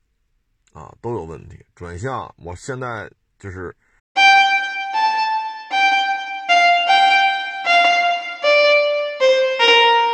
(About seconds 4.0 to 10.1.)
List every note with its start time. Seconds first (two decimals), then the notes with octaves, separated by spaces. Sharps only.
4.17 G5
4.94 A5
5.72 G5
6.49 F5
6.88 G5
7.66 F5
8.44 D5
9.21 C5
9.60 A#4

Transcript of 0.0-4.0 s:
啊，都有问题。转向，我现在就是，